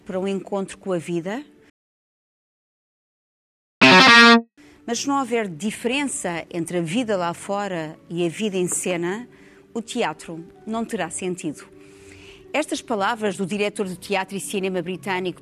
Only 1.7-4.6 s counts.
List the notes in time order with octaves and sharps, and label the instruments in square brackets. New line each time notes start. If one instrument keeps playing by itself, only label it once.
[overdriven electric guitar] C3
F#3
C4
A#3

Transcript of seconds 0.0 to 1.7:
para um encontro com a vida,